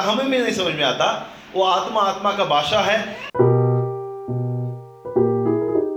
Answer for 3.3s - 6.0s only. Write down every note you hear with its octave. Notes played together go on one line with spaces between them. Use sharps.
B4
B2 G4 A#4
B2
B4
A#2 G4 A#4
E4 G#4
A#4
G#4
D#4 G4